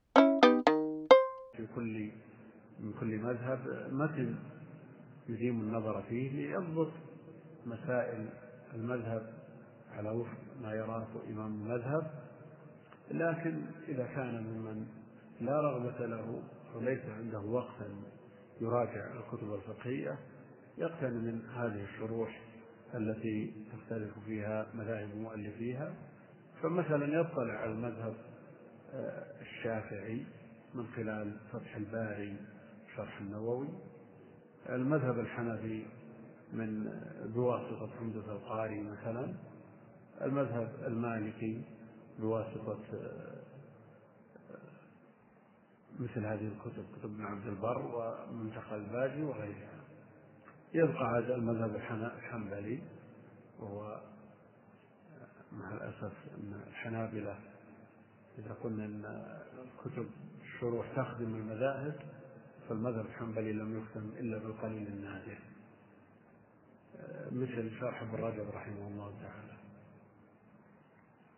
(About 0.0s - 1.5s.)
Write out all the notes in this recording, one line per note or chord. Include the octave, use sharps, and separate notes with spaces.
C#4 E4
B3 D#4 G4
D#3
C5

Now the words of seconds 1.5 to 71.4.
في كل من كل مذهب متن يديم النظر فيه ليضبط مسائل المذهب على وفق ما يراه إمام المذهب. لكن إذا كان ممن لا رغبة له وليس عنده وقت يراجع الكتب الفقهية يقتني من هذه الشروح التي تختلف فيها مذاهب مؤلفيها. فمثلا يطلع على المذهب آه، الشافعي من خلال فتح الباري شرح النووي. المذهب الحنفي من بواسطة حمدة القاري مثلا. المذهب المالكي بواسطة آه، مثل هذه الكتب كتب ابن عبد البر ومنتخى الباجي وغيرها. يبقى هذا المذهب الحنبلي وهو مع الأسف أن الحنابلة إذا قلنا أن كتب الشروح تخدم المذاهب فالمذهب الحنبلي لم يختم إلا بالقليل النادر. مثل شرح ابن رجب رحمه الله تعالى.